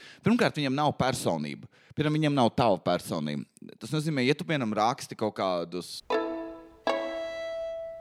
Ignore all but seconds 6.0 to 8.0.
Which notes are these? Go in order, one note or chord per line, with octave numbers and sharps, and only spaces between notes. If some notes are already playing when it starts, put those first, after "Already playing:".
E4 A4 B4
E4 C#5 E5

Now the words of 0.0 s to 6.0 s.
pirmkārt, viņam nav personība. Piemēram, viņam nav tava personība. Tas nozīmē, ja tu piemēram raksti kaut kādus.